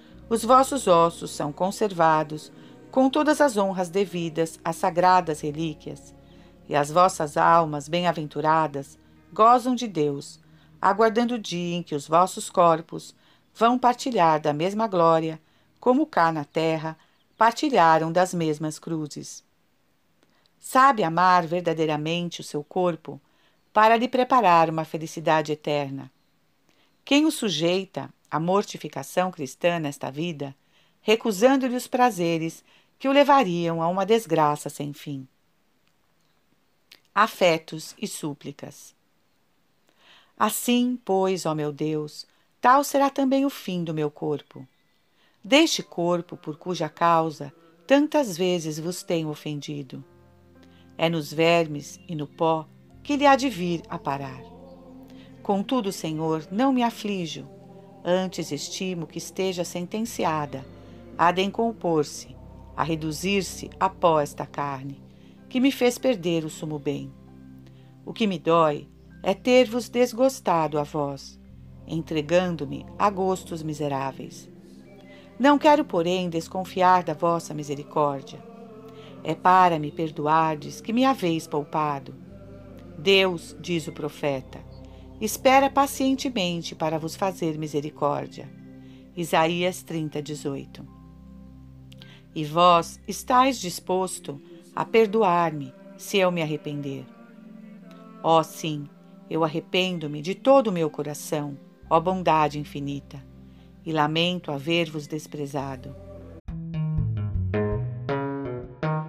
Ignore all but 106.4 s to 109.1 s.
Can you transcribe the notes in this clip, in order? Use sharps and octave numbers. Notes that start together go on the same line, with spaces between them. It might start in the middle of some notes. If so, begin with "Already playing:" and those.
E3
D#3
A2
G#2
F#2
G#2
B2
C#3
B2
C#3
D#3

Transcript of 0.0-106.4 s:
os vossos ossos são conservados com todas as honras devidas às sagradas relíquias, e as vossas almas bem-aventuradas gozam de Deus, aguardando o dia em que os vossos corpos vão partilhar da mesma glória, como cá na terra partilharam das mesmas cruzes. Sabe amar verdadeiramente o seu corpo para lhe preparar uma felicidade eterna quem o sujeita à mortificação cristã nesta vida, recusando-lhe os prazeres que o levariam a uma desgraça sem fim. Afetos e súplicas. Assim, pois, ó meu Deus, tal será também o fim do meu corpo. Deste corpo por cuja causa tantas vezes vos tenho ofendido. É nos vermes e no pó que lhe há de vir a parar. Contudo, Senhor, não me aflijo, antes estimo que esteja sentenciada a decompor-se, a reduzir-se a pó esta carne, que me fez perder o sumo bem. O que me dói é ter-vos desgostado a vós, entregando-me a gostos miseráveis. Não quero, porém, desconfiar da vossa misericórdia. É para me perdoardes que me haveis poupado. Deus, diz o profeta, espera pacientemente para vos fazer misericórdia. Isaías 30, 18. E vós estáis disposto a perdoar-me se eu me arrepender. Ó oh, sim, eu arrependo-me de todo o meu coração, ó bondade infinita, e lamento haver-vos desprezado.